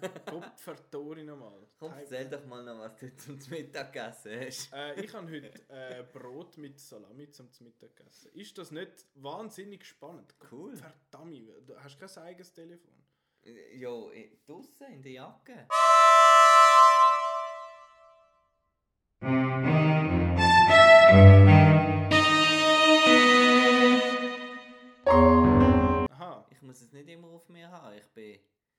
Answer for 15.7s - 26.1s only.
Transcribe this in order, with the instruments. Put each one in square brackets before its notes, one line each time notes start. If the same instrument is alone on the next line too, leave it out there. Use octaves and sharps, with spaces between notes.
[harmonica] D5 E5 C6
[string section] C3
D#3
F2
A5
E5
G2
D#3
[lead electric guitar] D#4 [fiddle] D#5
[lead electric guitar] B3
[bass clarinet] E2 [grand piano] C#5 A#5 C6
[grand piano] G1
C4